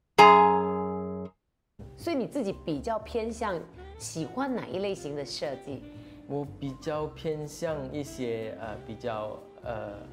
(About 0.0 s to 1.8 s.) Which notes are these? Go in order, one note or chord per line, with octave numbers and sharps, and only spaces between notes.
F#2 G#4 G#5 A#5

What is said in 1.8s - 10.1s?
所以你自己比较偏向喜欢哪一类型的设计？我比较偏向一些呃比较呃